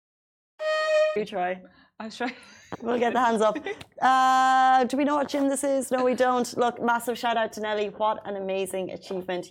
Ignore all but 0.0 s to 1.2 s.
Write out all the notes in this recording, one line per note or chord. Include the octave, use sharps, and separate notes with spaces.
D#5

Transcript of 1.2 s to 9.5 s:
you try. I'll try. We'll get the hands up. Uh, do we know what gym this is? No, we don't. Look, massive shout out to Nelly. What an amazing achievement.